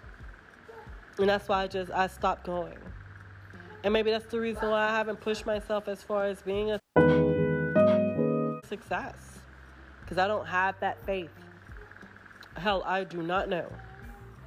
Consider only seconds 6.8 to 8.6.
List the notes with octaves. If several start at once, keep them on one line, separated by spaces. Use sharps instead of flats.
E2 D#3 G#3 D#4 B4
E2 D#3 G#3
G#2 F#3 B3 D#5
D#3 A#3 C#4 G#4 B4